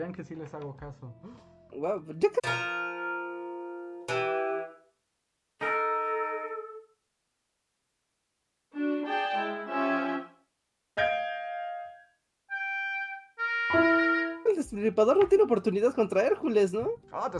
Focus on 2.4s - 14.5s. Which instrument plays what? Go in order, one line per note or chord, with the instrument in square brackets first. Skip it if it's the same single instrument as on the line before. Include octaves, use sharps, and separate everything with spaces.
[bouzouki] F3 A#4
[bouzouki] E3 [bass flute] G4
[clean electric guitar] D#4 A#4 [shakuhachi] A4
[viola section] D4 F#4
G#4 D5 G5 A5
G#3 E4
F3 C#4 G4 E5 G#5
[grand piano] D#5 F5 G6 G#6 D7
[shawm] G5
A#4
[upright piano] E4 B5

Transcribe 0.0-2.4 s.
vean que sí les hago caso. Jack